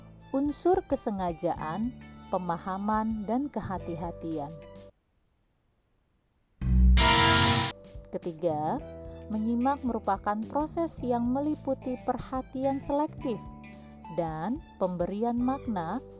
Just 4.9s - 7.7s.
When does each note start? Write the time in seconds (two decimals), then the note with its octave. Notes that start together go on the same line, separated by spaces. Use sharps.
6.61 B1
6.98 F2 C3 A#3 E4 A#4